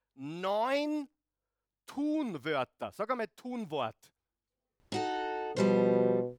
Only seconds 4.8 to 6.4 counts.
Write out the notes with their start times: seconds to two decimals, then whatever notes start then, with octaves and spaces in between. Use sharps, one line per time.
4.92 D#4 F#4 A4
5.56 B2 F3 G3 C5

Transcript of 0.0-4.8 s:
neun Tunwörter. Sag einmal Tunwort.